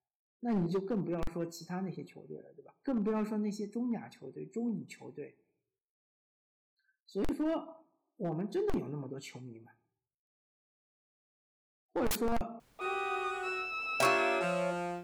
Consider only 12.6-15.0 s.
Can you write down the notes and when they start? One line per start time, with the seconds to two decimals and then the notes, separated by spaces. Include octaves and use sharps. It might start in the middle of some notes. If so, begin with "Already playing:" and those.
12.80 F#4 G4 D#6
13.44 E6
14.00 A#3 D4 F4 G4 C#5 E5
14.41 F3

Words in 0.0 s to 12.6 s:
那你就更不要说其他那些球队了，对吧？更不要说那些中甲球队、中乙球队。所以说，我们真的有那么多球迷吗？或者说，